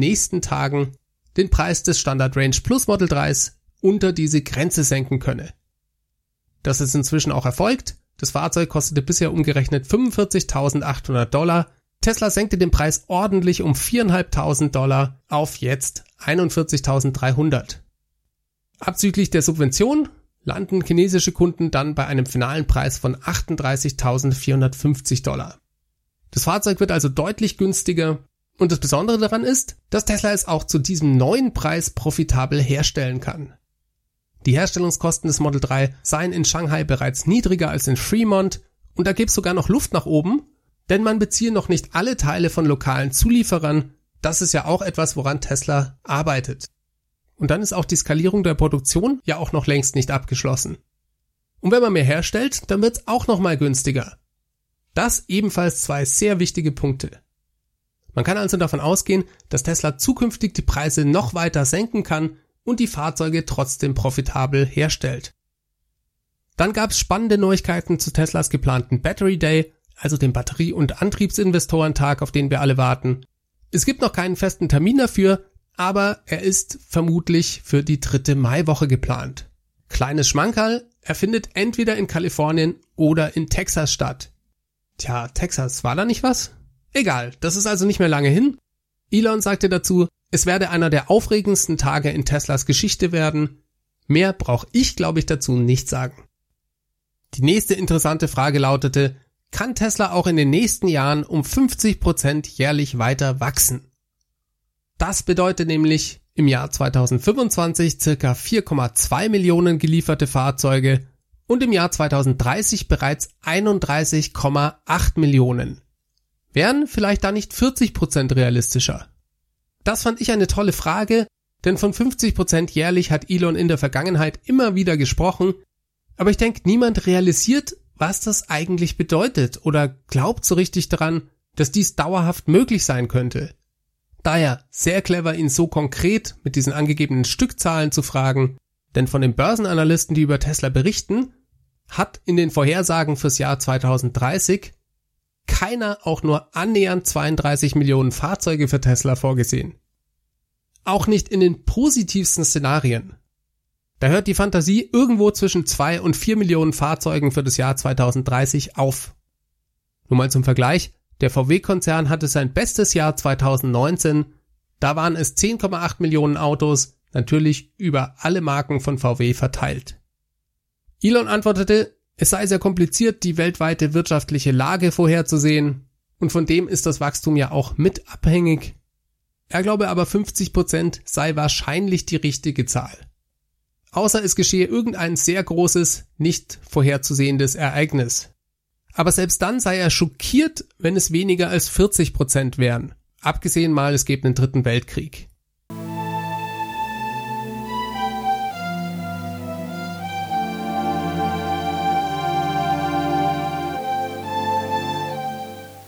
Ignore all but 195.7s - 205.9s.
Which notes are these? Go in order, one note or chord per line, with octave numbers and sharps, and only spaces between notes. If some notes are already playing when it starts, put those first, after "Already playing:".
Already playing: A2 E3 A3 E4
A5
C2 B2 A3
B5
G5
G5
G2 F3 B3 F5
F5
E5
F5
G5
F2 E3 A3 D4 F4 G5
E2 D3 G3 D4 F4
G2 D3 F3 A3 C4 G5
A5
A5
G5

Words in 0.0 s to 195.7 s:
nächsten Tagen den Preis des Standard Range Plus Model 3s unter diese Grenze senken könne. Das ist inzwischen auch erfolgt. Das Fahrzeug kostete bisher umgerechnet 45.800 Dollar Tesla senkte den Preis ordentlich um 4.500 Dollar auf jetzt 41.300. Abzüglich der Subvention landen chinesische Kunden dann bei einem finalen Preis von 38.450 Dollar. Das Fahrzeug wird also deutlich günstiger und das Besondere daran ist, dass Tesla es auch zu diesem neuen Preis profitabel herstellen kann. Die Herstellungskosten des Model 3 seien in Shanghai bereits niedriger als in Fremont und da gäbe es sogar noch Luft nach oben, denn man beziehe noch nicht alle Teile von lokalen Zulieferern. Das ist ja auch etwas, woran Tesla arbeitet. Und dann ist auch die Skalierung der Produktion ja auch noch längst nicht abgeschlossen. Und wenn man mehr herstellt, dann wird es auch noch mal günstiger. Das ebenfalls zwei sehr wichtige Punkte. Man kann also davon ausgehen, dass Tesla zukünftig die Preise noch weiter senken kann und die Fahrzeuge trotzdem profitabel herstellt. Dann gab es spannende Neuigkeiten zu Teslas geplanten Battery Day also dem Batterie- und Antriebsinvestorentag, auf den wir alle warten. Es gibt noch keinen festen Termin dafür, aber er ist vermutlich für die dritte Maiwoche geplant. Kleines Schmankerl, er findet entweder in Kalifornien oder in Texas statt. Tja, Texas, war da nicht was? Egal, das ist also nicht mehr lange hin. Elon sagte dazu, es werde einer der aufregendsten Tage in Teslas Geschichte werden. Mehr brauche ich, glaube ich, dazu nicht sagen. Die nächste interessante Frage lautete, kann Tesla auch in den nächsten Jahren um 50 Prozent jährlich weiter wachsen. Das bedeutet nämlich im Jahr 2025 circa 4,2 Millionen gelieferte Fahrzeuge und im Jahr 2030 bereits 31,8 Millionen. Wären vielleicht da nicht 40 Prozent realistischer? Das fand ich eine tolle Frage, denn von 50 Prozent jährlich hat Elon in der Vergangenheit immer wieder gesprochen, aber ich denke, niemand realisiert, was das eigentlich bedeutet oder glaubt so richtig daran, dass dies dauerhaft möglich sein könnte. Daher sehr clever, ihn so konkret mit diesen angegebenen Stückzahlen zu fragen, denn von den Börsenanalysten, die über Tesla berichten, hat in den Vorhersagen fürs Jahr 2030 keiner auch nur annähernd 32 Millionen Fahrzeuge für Tesla vorgesehen. Auch nicht in den positivsten Szenarien. Da hört die Fantasie irgendwo zwischen zwei und vier Millionen Fahrzeugen für das Jahr 2030 auf. Nur mal zum Vergleich, der VW-Konzern hatte sein bestes Jahr 2019, da waren es 10,8 Millionen Autos, natürlich über alle Marken von VW verteilt. Elon antwortete, es sei sehr kompliziert, die weltweite wirtschaftliche Lage vorherzusehen, und von dem ist das Wachstum ja auch mit abhängig. Er glaube aber 50 Prozent sei wahrscheinlich die richtige Zahl. Außer es geschehe irgendein sehr großes, nicht vorherzusehendes Ereignis. Aber selbst dann sei er schockiert, wenn es weniger als 40 Prozent wären. Abgesehen mal, es gäbe einen dritten Weltkrieg.